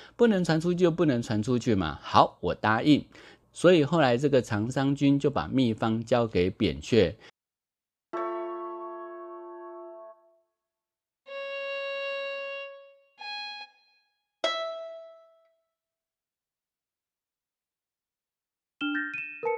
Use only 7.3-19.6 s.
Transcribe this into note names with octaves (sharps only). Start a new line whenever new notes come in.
A3 F4 C#5
C#5
G#5
E5
D4 F6 E7 G7
F6 G6 A6 A#6
D#7 E7
A#4 B4 A5 C#7